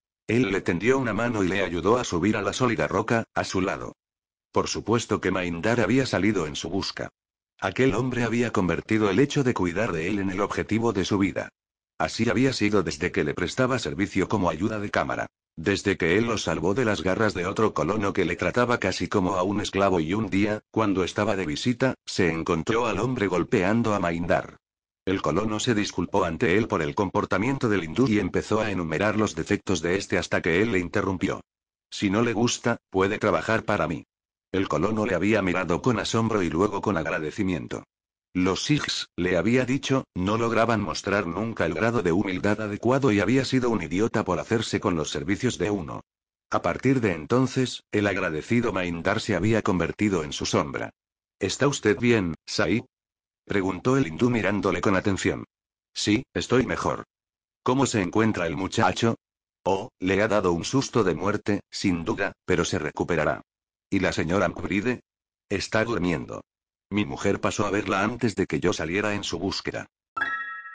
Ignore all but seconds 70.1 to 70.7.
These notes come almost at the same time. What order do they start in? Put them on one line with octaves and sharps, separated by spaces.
E6 G#6 A#6